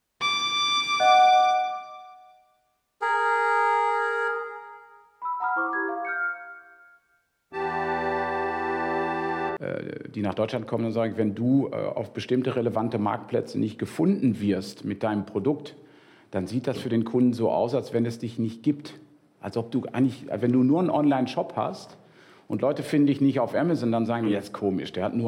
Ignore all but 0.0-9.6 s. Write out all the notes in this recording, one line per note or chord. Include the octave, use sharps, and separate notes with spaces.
D6
D#5 F#5 F#6
G#4 A#4
B5 E6
F#5 A#5 B5 D#6 F6
E4 C5 C#6 D6
G4 G#6
F5
F6 G6 C#7
E2 E3 G4 A5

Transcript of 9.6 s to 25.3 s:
die nach Deutschland kommen und sagen, wenn du auf bestimmte relevante Marktplätze nicht gefunden wirst mit deinem Produkt, dann sieht das für den Kunden so aus, als wenn es dich nicht gibt. Als ob du eigentlich, wenn du nur einen Online-Shop hast und Leute finden dich nicht auf Amazon, dann sagen die, jetzt komisch, der hat nur